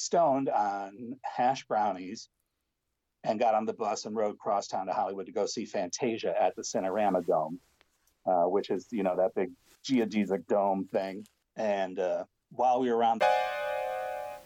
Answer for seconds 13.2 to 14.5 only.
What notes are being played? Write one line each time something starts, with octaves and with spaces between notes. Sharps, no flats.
C5 D5 D#5 F#5 G#5